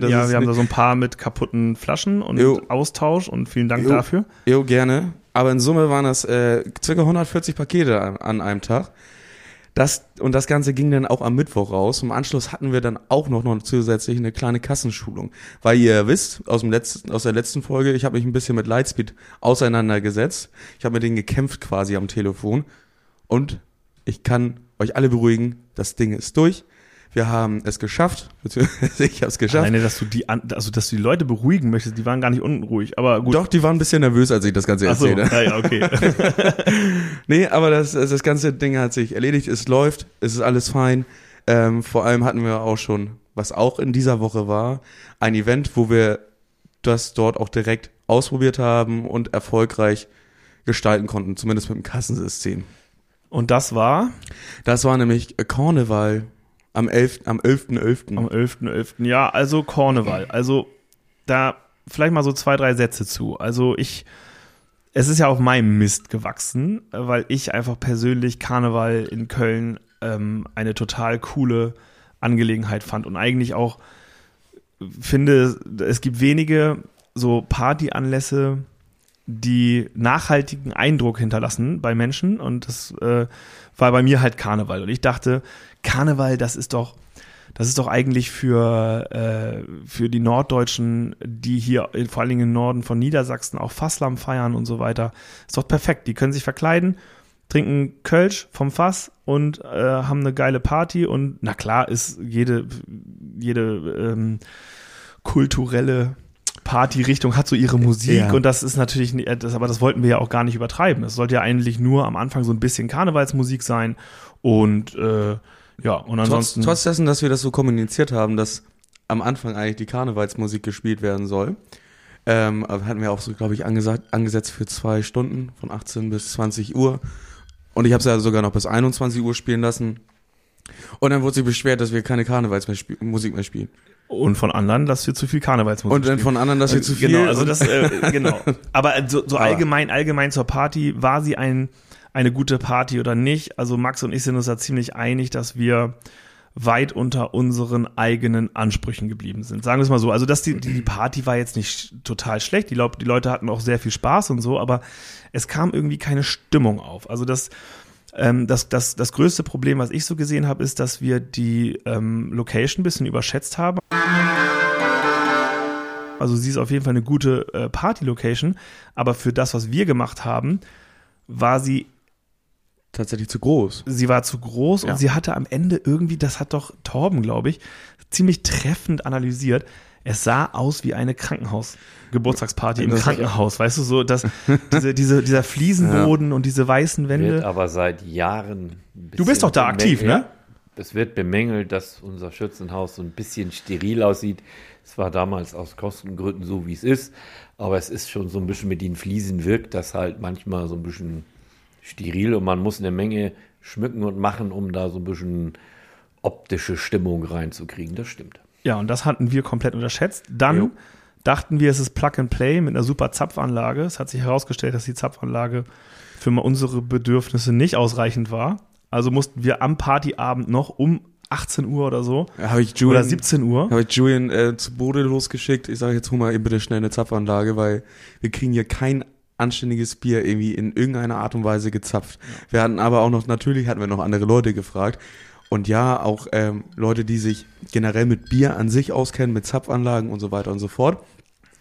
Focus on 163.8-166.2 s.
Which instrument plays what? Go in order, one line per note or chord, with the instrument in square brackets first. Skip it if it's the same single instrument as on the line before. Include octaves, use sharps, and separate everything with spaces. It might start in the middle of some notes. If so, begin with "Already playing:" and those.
[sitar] E3 [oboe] A4
[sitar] F3
[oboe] C5
[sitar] E3
[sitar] D3 [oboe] C5
[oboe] C5
[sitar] C3 [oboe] B4
[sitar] D3 [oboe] A4
[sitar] C3 [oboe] A4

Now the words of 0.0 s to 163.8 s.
Das ja, wir haben da so ein paar mit kaputten Flaschen und Jo. Austausch und vielen Dank Jo. dafür. Jo, gerne. Aber in Summe waren das äh, circa 140 Pakete an, an einem Tag. Das, und das Ganze ging dann auch am Mittwoch raus. Im Anschluss hatten wir dann auch noch, noch zusätzlich eine kleine Kassenschulung. Weil ihr wisst, aus, dem letzten, aus der letzten Folge, ich habe mich ein bisschen mit Lightspeed auseinandergesetzt. Ich habe mit denen gekämpft quasi am Telefon. Und ich kann euch alle beruhigen, das Ding ist durch. Wir haben es geschafft, beziehungsweise ich habe es geschafft. Alleine, dass du die, also dass du die Leute beruhigen möchtest, die waren gar nicht unruhig, aber gut. Doch, die waren ein bisschen nervös, als ich das Ganze Ach so, erzähle. ja, ja, okay. Nee, aber das, das ganze Ding hat sich erledigt, es läuft, es ist alles fein. Ähm, vor allem hatten wir auch schon, was auch in dieser Woche war, ein Event, wo wir das dort auch direkt ausprobiert haben und erfolgreich gestalten konnten, zumindest mit dem Kassensystem. Und das war Das war nämlich Karneval am 11. am 11.11. am 11.11. Ja, also Karneval. Also da vielleicht mal so zwei, drei Sätze zu. Also ich, es ist ja auf meinem Mist gewachsen, weil ich einfach persönlich Karneval in Köln ähm, eine total coole Angelegenheit fand und eigentlich auch finde, es gibt wenige so Partyanlässe, die nachhaltigen Eindruck hinterlassen bei Menschen. Und das äh, war bei mir halt Karneval. Und ich dachte, Karneval, das ist doch das ist doch eigentlich für, äh, für die Norddeutschen, die hier vor allen Dingen im Norden von Niedersachsen auch Fasslamm feiern und so weiter, ist doch perfekt. Die können sich verkleiden, trinken Kölsch vom Fass und äh, haben eine geile Party. Und na klar ist jede, jede ähm, kulturelle Partyrichtung hat so ihre Musik Ja. und das ist natürlich, äh, das, aber das wollten wir ja auch gar nicht übertreiben. Es sollte ja eigentlich nur am Anfang so ein bisschen Karnevalsmusik sein und äh, ja, und Trotz, ansonsten. trotz dessen, dass wir das so kommuniziert haben, dass am Anfang eigentlich die Karnevalsmusik gespielt werden soll, ähm, hatten wir auch so, glaube ich, angesagt, angesetzt für zwei Stunden, von 18 bis 20 Uhr. Und ich habe es ja sogar noch bis 21 Uhr spielen lassen. Und dann wurde sich beschwert, dass wir keine Karnevalsmusik mehr spielen. Und von anderen, dass wir zu viel Karnevalsmusik Und dann von anderen, dass wir zu viel. Genau, also das, äh, genau. Aber äh, so, so allgemein, allgemein zur Party, war sie ein, eine gute Party oder nicht? Also Max und ich sind uns da ziemlich einig, dass wir weit unter unseren eigenen Ansprüchen geblieben sind. Sagen wir es mal so. Also dass die, die Party war jetzt nicht total schlecht. Die, Leute- die Leute hatten auch sehr viel Spaß und so, aber es kam irgendwie keine Stimmung auf. Also das, ähm, das, das, das größte Problem, was ich so gesehen habe, ist, dass wir die ähm, Location ein bisschen überschätzt haben.